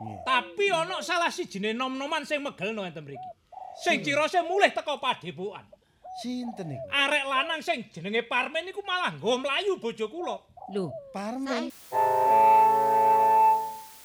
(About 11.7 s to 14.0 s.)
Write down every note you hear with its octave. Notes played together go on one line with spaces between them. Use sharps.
G#2 C3 A5
C#3 A3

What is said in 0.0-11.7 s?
Tapi ana salah sijine nom-noman sing megelno enten mriki. Sing cirose mulih teko padepokan. Sinten niku? Arek lanang sing jenenge Parmen niku malah nggo mlayu bojo kula. Lho, Parmen.